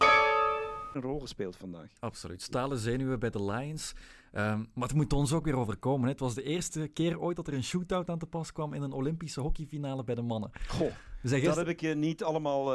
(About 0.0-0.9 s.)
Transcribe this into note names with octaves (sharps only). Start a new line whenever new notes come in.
A4 C#5 D5 D#6 C#7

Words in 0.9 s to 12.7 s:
een rol gespeeld vandaag. Absoluut. Stalen zenuwen bij de Lions. Ehm, maar het moet ons ook weer overkomen. hè. Het was de eerste keer ooit dat er een shootout aan te pas kwam in een Olympische hockeyfinale bij de mannen. Goh, dat heb ik eh, niet allemaal...